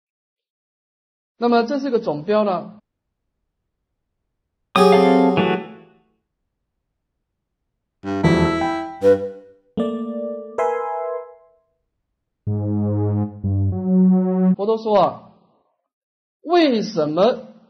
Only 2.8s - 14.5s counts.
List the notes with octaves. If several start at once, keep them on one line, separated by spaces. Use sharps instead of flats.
F#3 G4 G#4 D#6
C4 A4 F5
E3 A3 F#4
G2
E1 F2 E4 F4
E6
G5 B5
G2 B4
A3 A#3 D5
A#4 B4 E5 G#5 C6
G#2
G2
F#3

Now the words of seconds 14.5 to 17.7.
佛陀说啊，为什么